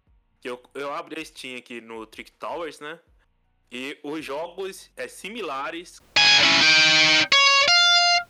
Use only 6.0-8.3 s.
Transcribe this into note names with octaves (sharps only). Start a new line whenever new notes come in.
D3 G#5
C#4 E4
D#4 G5
C#5
F5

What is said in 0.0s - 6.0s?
que eu, eu abri a Steam aqui no Trick Towers, né? E os jogos é, similares